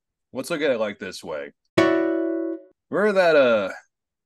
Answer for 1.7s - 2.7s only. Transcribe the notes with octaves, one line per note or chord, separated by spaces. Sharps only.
E4 F#4 C#5 D5 E5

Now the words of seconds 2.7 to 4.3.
Remember that uh